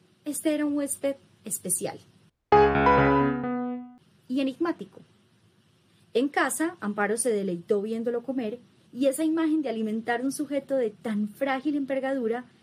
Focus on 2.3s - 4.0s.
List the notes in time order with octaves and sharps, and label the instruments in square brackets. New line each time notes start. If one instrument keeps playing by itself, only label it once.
[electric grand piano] C#2 G#4 G#5
C#2
B4 B5
C#3
B3
B3